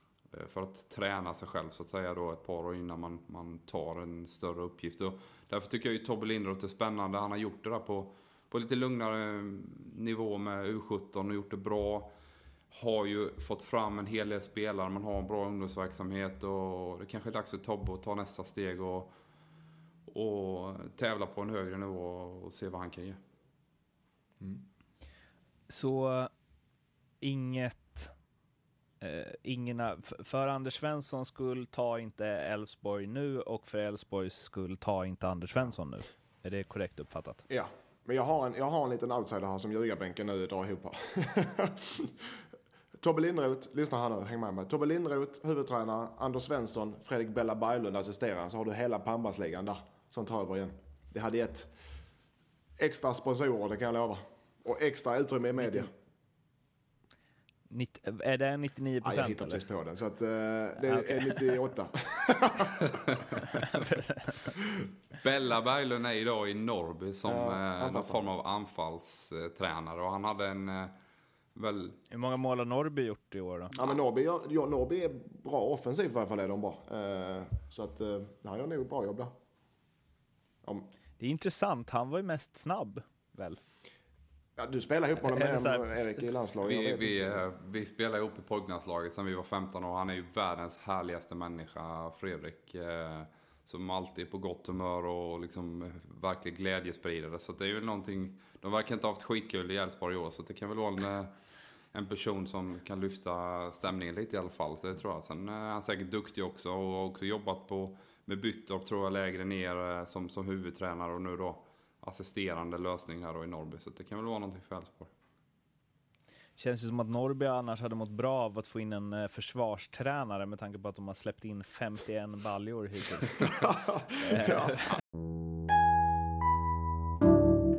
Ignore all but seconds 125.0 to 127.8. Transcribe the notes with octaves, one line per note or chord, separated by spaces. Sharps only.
E2
G#5
B5
C#2 G#2 F#3 D4 E4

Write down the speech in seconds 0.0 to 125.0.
för att träna sig själv så att säga då ett par år innan man, man tar en större uppgift. Och därför tycker jag ju Tobbe Lindroth är spännande. Han har gjort det där på, på lite lugnare mm, nivå med U17 och gjort det bra. Har ju fått fram en hel del spelare, man har en bra ungdomsverksamhet och det kanske är dags för Tobbe att ta nästa steg och, och tävla på en högre nivå och se vad han kan ge. Mm. Så inget... Eh, ingen, för Anders Svenssons skull, ta inte Elfsborg nu och för Elfsborgs skull, ta inte Anders Svensson nu. Är det korrekt uppfattat? Ja, men jag har en, jag har en liten outsider här som ljugarbänken nu drar ihop. Tobbe Lindroth, lyssna här nu, häng med mig. Tobbe Lindroth, huvudtränare, Anders Svensson, Fredrik Bella Berglund assisterande. Så har du hela Pambasligan där som tar över igen. Det hade gett extra sponsorer, det kan jag lova. Och extra utrymme i media. Lite är det 99 Ja, jag procent? hittar precis på den. Så att, eh, det Ja, okej. är 98. Bella Berglund är idag i Norrby som Ja, eh, någon form av anfallstränare. Och han hade en eh, väl Hur många mål har Norrby gjort i år då? Ja, men Norrby, ja, ja, Norrby är bra offensivt i alla fall är de bra. Eh, så att, eh, han gör nog bra jobb där. Om, Det är intressant, han var ju mest snabb, väl? Ja, du spelar ihop honom med här- Erik i landslaget. Vi, vi, eh, vi spelade ihop i pojklandslaget sedan vi var 15 år. Han är ju världens härligaste människa, Fredrik. eh, Som alltid är på gott humör och liksom eh, verklig glädjespridare. Så det är ju någonting, de verkar inte ha haft skitkul i Elfsborg i år. Så det kan väl vara en, en person som kan lyfta stämningen lite i alla fall. Så det tror jag. Sen är han säkert duktig också och har också jobbat på, med Byttorp tror jag lägre ner som, som huvudtränare och nu då assisterande lösning här då i Norrby. Så det kan väl vara någonting för Elfsborg. Känns ju som att Norrby annars hade mått bra av att få in en eh, försvarstränare med tanke på att de har släppt in 51 baljor hittills. Eh,